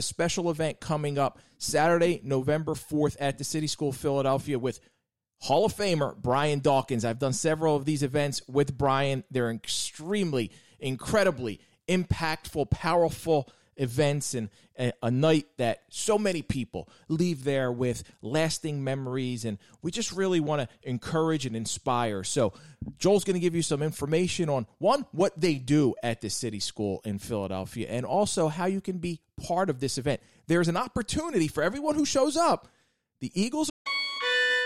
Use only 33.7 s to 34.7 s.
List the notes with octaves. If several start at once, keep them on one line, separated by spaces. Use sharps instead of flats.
C#6
B4 A6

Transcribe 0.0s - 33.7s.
a special event coming up Saturday, November 4th at the City School Philadelphia with Hall of Famer Brian Dawkins. I've done several of these events with Brian. They're extremely, incredibly impactful, powerful events and a, a, night that so many people leave there with lasting memories. And we just really want to encourage and inspire. So, Joel's going to give you some information on one, what they do at the City School in Philadelphia, and also how you can be part of this event. There's an opportunity for everyone who shows up. The Eagles